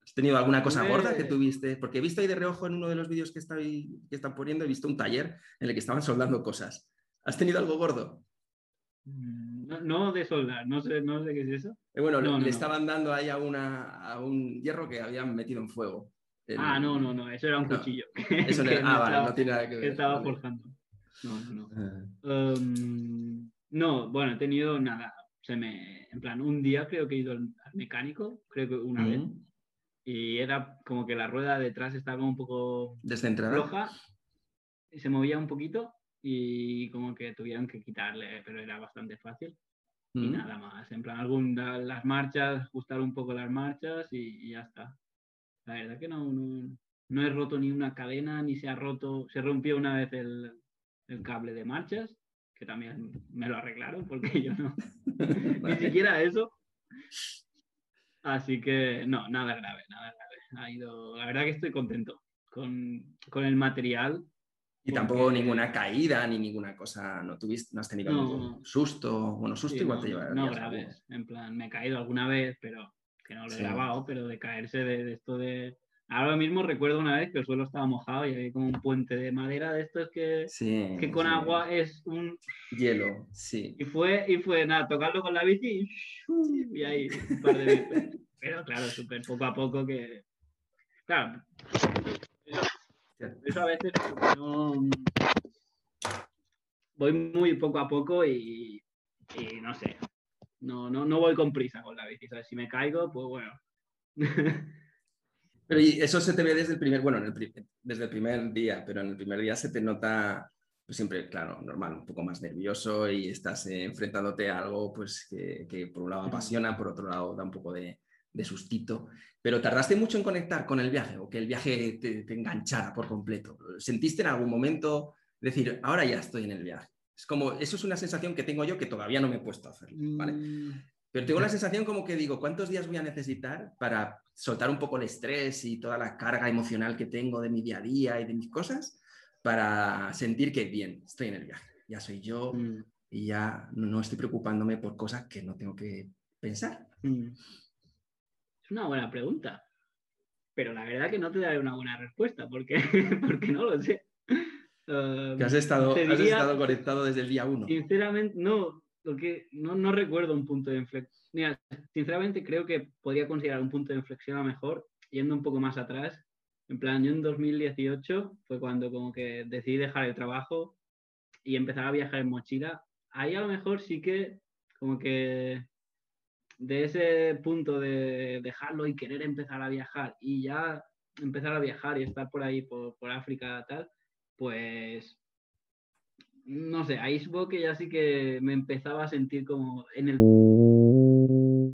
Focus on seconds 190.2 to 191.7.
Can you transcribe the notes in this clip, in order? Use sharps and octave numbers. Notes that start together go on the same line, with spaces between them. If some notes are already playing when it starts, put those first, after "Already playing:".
Already playing: A2
A#2
C3
C3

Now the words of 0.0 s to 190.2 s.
¿has tenido alguna cosa gorda que tuviste? Porque he visto ahí de reojo en uno de los vídeos que, que están poniendo, he visto un taller en el que estaban soldando cosas. ¿Has tenido algo gordo? Mm, no, de soldar, no sé, no sé qué es eso. Eh, bueno, le, estaban dando ahí a, una, a un hierro que habían metido en fuego. Ah, no, no, no, eso era un cuchillo. Eso ah, vale, no tiene nada que ver. estaba forjando. No, no, no. Ah. Um, no, bueno, he tenido nada. Se me, en plan, un día creo que he ido al mecánico, creo que una vez. Y era como que la rueda detrás estaba un poco descentrada. Floja y se movía un poquito y como que tuvieron que quitarle, pero era bastante fácil. Y nada más, en plan, algún, las marchas, ajustar un poco las marchas y, ya está. La verdad que no, no, no, he roto ni una cadena, ni se ha roto, se rompió una vez el, el cable de marchas, que también me lo arreglaron porque yo no, ni siquiera eso. Así que no, nada grave, nada grave. Ha ido, la verdad que estoy contento con, con el material y tampoco ninguna caída ni ninguna cosa, no tuviste, no has tenido ningún susto, bueno, susto igual te lleva. No graves, en plan, me he caído alguna vez, pero que no lo he grabado, pero de caerse de, esto de... Ahora mismo recuerdo una vez que el suelo estaba mojado y había como un puente de madera de estos que, que con agua es un... Hielo, sí. Y fue, y fue nada, tocarlo con la bici y, y ahí un par de veces. Pero claro, súper poco a poco que... Claro, eso a veces voy muy poco a poco y, no sé, no, no, no voy con prisa con la bici. Si me caigo, pues bueno. Pero eso se te ve desde el primer, bueno, desde el primer día, pero en el primer día se te nota pues siempre, claro, normal, un poco más nervioso y estás enfrentándote a algo pues que, que, por un lado apasiona, por otro lado da un poco de, de sustito, pero tardaste mucho en conectar con el viaje o que el viaje te, enganchara por completo. ¿Sentiste en algún momento decir, ahora ya estoy en el viaje? Es como, eso es una sensación que tengo yo que todavía no me he puesto a hacerlo, ¿vale? Mm. Pero tengo la sensación como que digo, ¿cuántos días voy a necesitar para soltar un poco el estrés y toda la carga emocional que tengo de mi día a día y de mis cosas para sentir que bien, estoy en el viaje, ya soy yo mm. y ya no estoy preocupándome por cosas que no tengo que pensar? Mm una buena pregunta, pero la verdad que no te daré una buena respuesta porque, porque no lo sé. que has estado, has estado conectado desde el día uno. Sinceramente, no, porque no, no recuerdo un punto de inflexión. sinceramente creo que podría considerar un punto de inflexión a mejor yendo un poco más atrás. En plan, yo en 2018 fue cuando como que decidí dejar el trabajo y empezar a viajar en mochila. Ahí a lo mejor sí que como que de ese punto de dejarlo y querer empezar a viajar y ya empezar a viajar y estar por ahí, por, por África, tal, pues no sé, ahí supongo que ya sí que me empezaba a sentir como en el